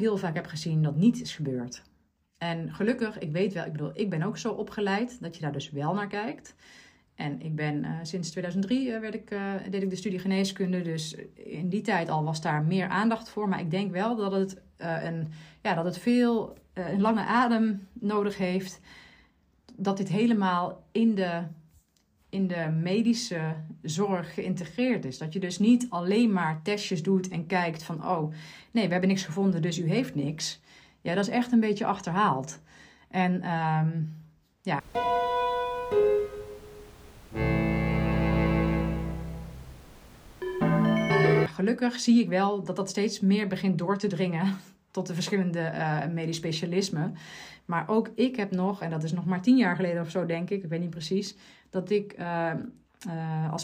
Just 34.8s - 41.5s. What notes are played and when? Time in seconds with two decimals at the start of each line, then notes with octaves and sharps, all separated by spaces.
34.95 B4 F5
35.91 G#4 C5
37.33 C2 A2 E3
40.42 F#4
40.61 E3 A3 C4 E4
40.85 E5
40.97 C#7
41.10 D#3 G4 D5 A5 C#6 A6
41.24 E4 G#4 A#4 B4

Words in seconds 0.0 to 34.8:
heel vaak heb gezien dat niet is gebeurd. En gelukkig, ik weet wel, ik bedoel, ik ben ook zo opgeleid dat je daar dus wel naar kijkt. En ik ben uh, sinds 2003 uh, werd ik, uh, deed ik de studie geneeskunde. Dus in die tijd al was daar meer aandacht voor. Maar ik denk wel dat het, een, ja, dat het veel een lange adem nodig heeft dat dit helemaal in de, in de medische zorg geïntegreerd is. Dat je dus niet alleen maar testjes doet en kijkt van, oh nee, we hebben niks gevonden, dus u heeft niks. Ja, dat is echt een beetje achterhaald. En um, ja,